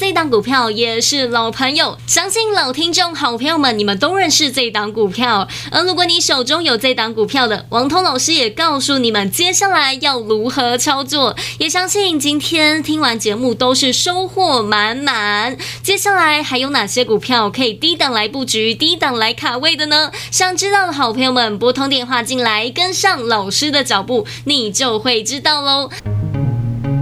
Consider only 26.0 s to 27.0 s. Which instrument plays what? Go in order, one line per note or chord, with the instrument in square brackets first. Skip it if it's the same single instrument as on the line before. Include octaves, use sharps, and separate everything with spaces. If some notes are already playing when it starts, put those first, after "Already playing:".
[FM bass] G#2
D#3
C#3
A#2
C#3